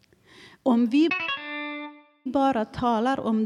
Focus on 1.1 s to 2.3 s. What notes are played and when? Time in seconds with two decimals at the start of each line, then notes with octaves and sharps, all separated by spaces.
1.11 F#4
1.20 E4
1.28 C#5
1.37 D4